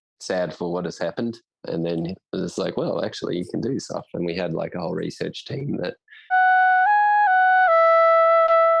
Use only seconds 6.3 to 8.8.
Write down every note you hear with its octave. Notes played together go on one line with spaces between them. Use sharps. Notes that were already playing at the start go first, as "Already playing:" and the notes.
Already playing: F#5
G#5
F#5
E5
E5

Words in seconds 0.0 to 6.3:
sad for what has happened and then it's like, well, actually, you can do stuff. And we had like a whole research team that